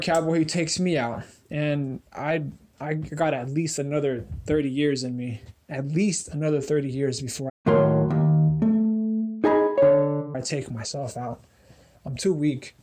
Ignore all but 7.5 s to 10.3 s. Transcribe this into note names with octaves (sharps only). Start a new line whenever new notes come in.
D#2 A2 F#3 A#4 C6
D#2
A3
D#4 G#4 D#5 A#5 B5
D3 C#5